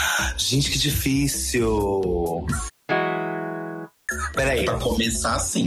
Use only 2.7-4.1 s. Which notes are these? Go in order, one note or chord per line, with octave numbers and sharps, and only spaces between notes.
E3 F#3 G#3 E4 F#4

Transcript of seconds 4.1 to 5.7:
Peraí. Pra começar assim.